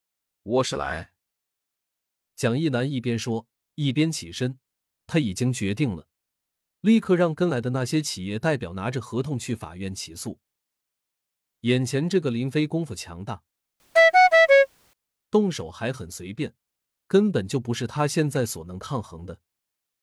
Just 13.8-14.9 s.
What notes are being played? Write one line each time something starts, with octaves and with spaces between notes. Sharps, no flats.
E5
F#5
E5
C#5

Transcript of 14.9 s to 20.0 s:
动手还很随便，根本就不是他现在所能抗衡的。